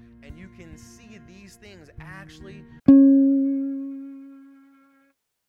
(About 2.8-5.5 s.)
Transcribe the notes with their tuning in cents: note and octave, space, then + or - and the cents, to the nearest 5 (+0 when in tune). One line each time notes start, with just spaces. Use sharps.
C#4 -25